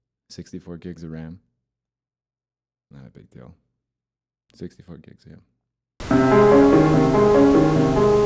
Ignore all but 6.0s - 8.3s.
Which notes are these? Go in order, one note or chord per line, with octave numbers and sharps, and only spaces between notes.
C3
G#3
C#4
D#3
C3
G#3
C#4
D#3
C3
G#3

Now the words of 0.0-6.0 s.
64 gigs of RAM. Not a big deal. 64 gigs, yeah.